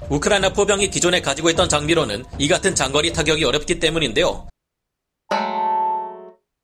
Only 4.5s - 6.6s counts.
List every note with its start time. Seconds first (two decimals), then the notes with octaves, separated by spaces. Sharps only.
5.31 F#3 G#3 A3 A5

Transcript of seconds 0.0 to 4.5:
우크라이나 포병이 기존에 가지고 있던 장비로는 이 같은 장거리 타격이 어렵기 때문인데요.